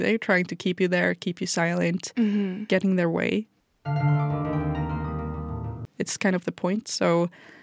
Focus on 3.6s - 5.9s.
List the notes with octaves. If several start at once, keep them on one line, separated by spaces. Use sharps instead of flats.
D3 F5
D3 F5
C6
A3 D6
D#2
D#2
G5
C4
A#3 A#5
A#3 C6
G3 D#6
A#3
G3
A2
A#2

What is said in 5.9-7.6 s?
It's kind of the point. So